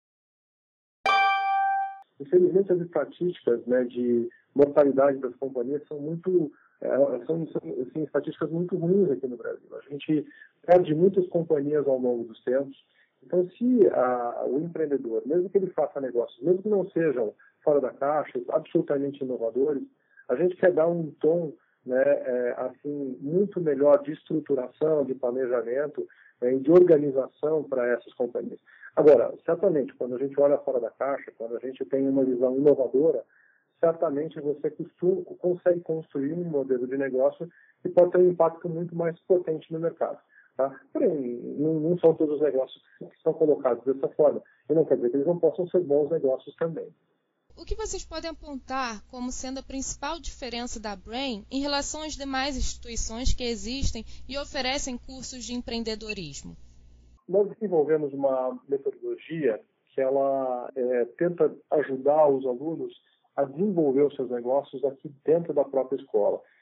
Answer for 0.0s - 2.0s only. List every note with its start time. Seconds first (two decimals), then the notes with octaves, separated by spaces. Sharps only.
1.06 G5 D6